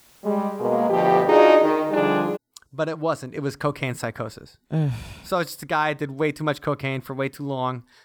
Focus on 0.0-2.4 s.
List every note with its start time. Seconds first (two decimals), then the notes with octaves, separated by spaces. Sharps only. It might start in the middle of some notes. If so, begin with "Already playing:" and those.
0.24 G3 G#3
0.58 B2 G#3 A#3
0.89 D2 B2 F3 G4
1.27 D4 D#4 F4 F#4 G#4
1.61 D#3
1.90 D3 F3 G3 D4 D#4 G#4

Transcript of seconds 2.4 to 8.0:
but it wasn't. It was cocaine psychosis. So it's just a guy that did way too much cocaine for way too long,